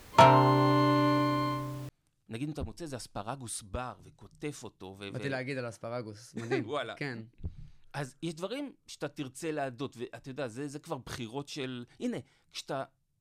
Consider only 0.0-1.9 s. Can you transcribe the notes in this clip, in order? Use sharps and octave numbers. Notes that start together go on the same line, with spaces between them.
C3 C4 D4 A#4 E5 A5 C6